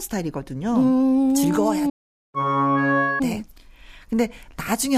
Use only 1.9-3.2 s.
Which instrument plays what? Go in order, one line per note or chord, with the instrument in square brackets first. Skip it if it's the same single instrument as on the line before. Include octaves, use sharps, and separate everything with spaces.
[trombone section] C#3 [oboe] C#6
[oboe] C#5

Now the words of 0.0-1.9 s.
스타일이거든요. 음. 즐거워야